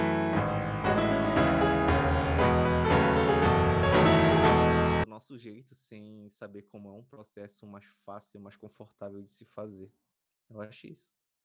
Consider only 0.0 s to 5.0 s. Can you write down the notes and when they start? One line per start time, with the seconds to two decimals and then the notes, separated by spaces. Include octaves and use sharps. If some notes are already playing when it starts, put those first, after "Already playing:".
Already playing: F#2 E3 A3 E4
0.33 A1 G#2 D#3
0.84 A1 A2 G#3 F#4
0.98 E4
1.10 C#4
1.24 D#4
1.36 D#2 C#3 E3 G#3 E4
1.61 G#4
1.88 E1 D#2 C#3
2.38 E2 B2 G#3 B4
2.65 B4
2.85 A4
2.90 D#2 C#3 F#3 A3 B4
3.03 B4
3.16 A4
3.29 G#4
3.42 F#1 E2 B2 A4
3.83 C#5
3.93 F#1 E2 D#3 F#3 A3 B4
4.05 E4
4.32 G#4
4.44 E2 B2 G#3 A4